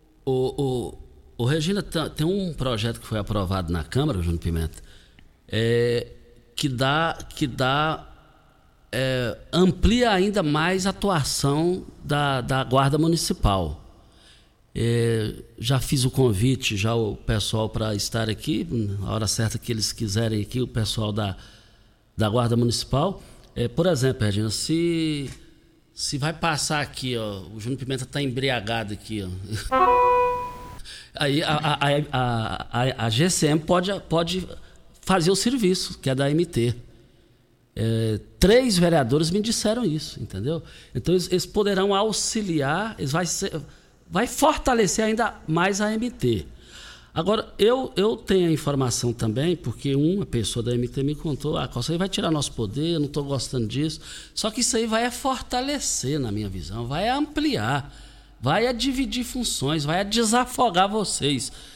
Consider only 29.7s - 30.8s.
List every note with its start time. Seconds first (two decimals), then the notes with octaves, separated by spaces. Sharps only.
29.72 C4
29.79 F#4
29.86 B4